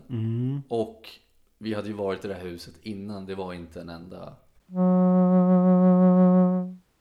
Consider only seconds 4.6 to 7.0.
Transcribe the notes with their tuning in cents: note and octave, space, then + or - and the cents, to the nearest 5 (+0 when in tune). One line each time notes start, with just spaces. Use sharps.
F#3 -25